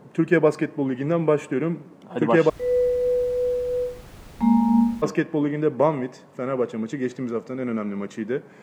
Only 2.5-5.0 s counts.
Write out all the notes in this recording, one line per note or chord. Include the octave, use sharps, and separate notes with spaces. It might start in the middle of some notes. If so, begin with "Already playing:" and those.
B4
G#3 A#3